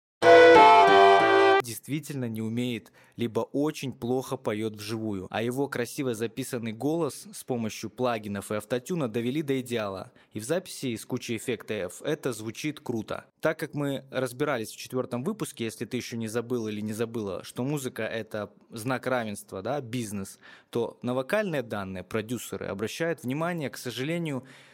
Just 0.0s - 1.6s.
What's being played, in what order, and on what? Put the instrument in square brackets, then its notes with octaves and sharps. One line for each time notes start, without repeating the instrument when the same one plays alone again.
[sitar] A2 [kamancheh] B4
[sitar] G2 [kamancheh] A4
[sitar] G2 [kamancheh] G4
[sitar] A2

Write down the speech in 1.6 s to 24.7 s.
действительно не умеет, либо очень плохо поет вживую, а его красиво записанный голос с помощью плагинов и автотюна довели до идеала. И в записи с кучей эффектов это звучит круто. Так как мы разбирались в четвертом выпуске, если ты еще не забыл или не забыла, что музыка– это знак равенства, да, бизнес, то на вокальные данные продюсеры обращают внимание, к сожалению,